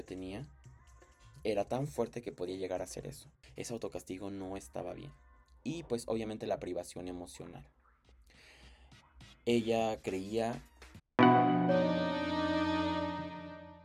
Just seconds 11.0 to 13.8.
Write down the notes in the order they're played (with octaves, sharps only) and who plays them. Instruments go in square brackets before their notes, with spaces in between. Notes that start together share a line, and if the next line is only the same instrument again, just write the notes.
[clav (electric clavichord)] B2 E4 F#5 [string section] F3 [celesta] D4
[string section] F2 D4 D#4 [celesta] C#5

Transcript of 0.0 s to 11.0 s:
tenía era tan fuerte que podía llegar a hacer eso. Ese autocastigo no estaba bien. Y pues obviamente la privación emocional. Ella creía